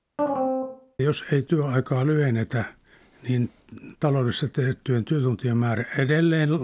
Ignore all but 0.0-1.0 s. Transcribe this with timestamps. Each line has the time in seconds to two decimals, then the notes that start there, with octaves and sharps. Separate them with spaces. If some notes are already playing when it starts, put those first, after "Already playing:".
0.19 D4
0.27 C#4
0.35 C4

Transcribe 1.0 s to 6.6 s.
jos ei työaikaa lyhennetä, niin taloudessa tehtyjen työtuntien määrä edelleen